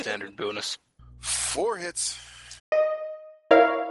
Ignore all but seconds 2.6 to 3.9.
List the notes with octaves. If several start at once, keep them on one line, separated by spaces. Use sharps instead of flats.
D#5
E4 A#4 C#5 F5